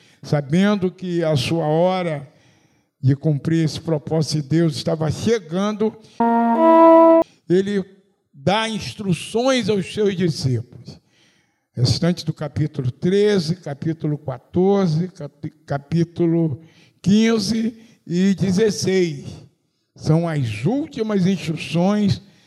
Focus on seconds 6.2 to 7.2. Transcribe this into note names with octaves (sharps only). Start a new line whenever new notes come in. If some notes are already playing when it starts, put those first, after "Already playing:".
Already playing: A#3
E4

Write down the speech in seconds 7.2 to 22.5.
ele dá instruções aos seus discípulos. Restante do capítulo 13, capítulo 14, capítulo 15 e 16. São as últimas instruções